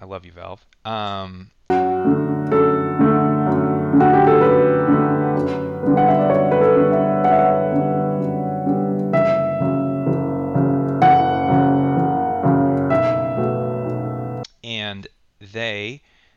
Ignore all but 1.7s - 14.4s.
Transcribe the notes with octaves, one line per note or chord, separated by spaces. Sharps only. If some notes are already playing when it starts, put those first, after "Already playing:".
Already playing: F#2 F#4
D3 A3
F#2 A4
D3 A3
F#2
D3 A3
F#4
G4
A4
F#2 B4
D3 A3
F#2
D3 G3 B3
F#5
E5
D5
F#2 C#5
B4
A4
D3 G3 B3
E5
F#2 F#5
E5
F#5
D3 G3 B3
F#2
D3 G3 B3
F#1 E5
F#2 C#3
F#1
F#2 C#3
F#1 F#5
F#2 C#3
F#1
F#2 C#3
B1 E5
B2 A3
B1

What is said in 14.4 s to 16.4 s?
and they